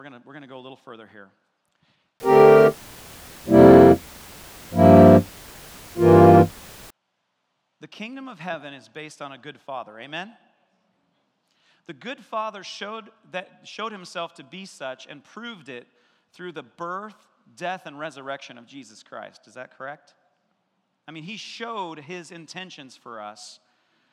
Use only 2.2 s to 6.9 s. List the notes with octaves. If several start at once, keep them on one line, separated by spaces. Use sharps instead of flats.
D3 A3 C4 G4 A#4
F2 C3 G3 A#3 E4
G2 F3 A#3 E4
G2 E3 A#3 F4